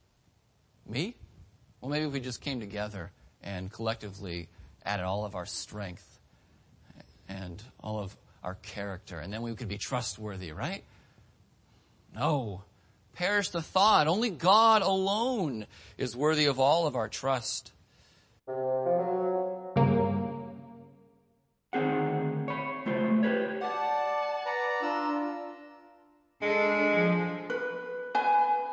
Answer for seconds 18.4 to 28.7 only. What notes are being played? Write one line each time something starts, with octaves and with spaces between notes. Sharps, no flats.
C3
F3
F#3
G2 C#3 A#3
D2 D#3 C4 G#4 F#5
C#5 B5
C#2 A3 F4 C5
G4 G#4 B4 C#5
D5 F#5 A5
B4 D5 A#5
D4 F4 A#5 E6
G#3 D4 A4
F3
B4
B4 G#5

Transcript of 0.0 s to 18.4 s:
Me? Well, maybe if we just came together and collectively added all of our strength and all of our character, and then we could be trustworthy, right? No. Perish the thought. Only God alone is worthy of all of our trust.